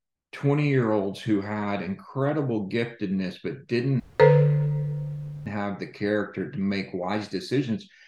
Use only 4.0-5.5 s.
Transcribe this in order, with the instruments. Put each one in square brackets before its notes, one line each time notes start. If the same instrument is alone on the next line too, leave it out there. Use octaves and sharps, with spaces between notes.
[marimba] D3 A4 B4 C5 A#5